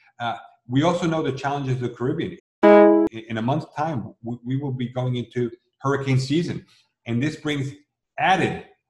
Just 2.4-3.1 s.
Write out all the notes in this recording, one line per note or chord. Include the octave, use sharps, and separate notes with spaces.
G#3 E4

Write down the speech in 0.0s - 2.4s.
Uh, we also know the challenges of the Caribbean.